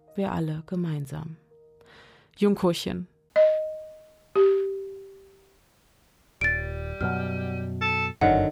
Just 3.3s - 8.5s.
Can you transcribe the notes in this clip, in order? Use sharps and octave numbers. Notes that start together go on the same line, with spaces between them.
D#5
G4
D#1 G3 A6 D7
F#2 B2 F#3 F6
A4
G1 F#2 D3 D#3 F#3 F#5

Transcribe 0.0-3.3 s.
Wir alle gemeinsam. Jungkurchen,